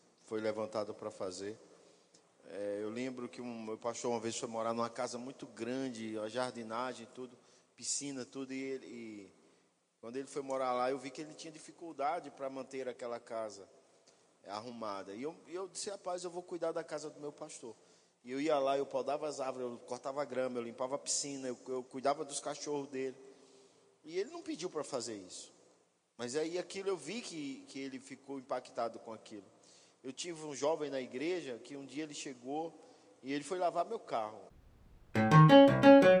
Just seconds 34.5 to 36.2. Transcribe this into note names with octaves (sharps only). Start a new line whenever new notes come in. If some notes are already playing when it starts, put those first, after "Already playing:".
A2
D#3
C#4
C2
C#4
F#3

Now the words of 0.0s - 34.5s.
foi levantado para fazer. É, eu lembro que um, meu pastor uma vez foi morar numa casa muito grande, a jardinagem, tudo, piscina, tudo, e, ele, e quando ele foi morar lá, eu vi que ele tinha dificuldade para manter aquela casa arrumada. E eu, eu disse, rapaz, eu vou cuidar da casa do meu pastor. E eu ia lá, eu podava as árvores, eu cortava grama, eu limpava a piscina, eu, eu cuidava dos cachorros dele. E ele não pediu para fazer isso. Mas aí aquilo eu vi que, que ele ficou impactado com aquilo. Eu tive um jovem na igreja que um dia ele chegou e ele foi lavar meu carro.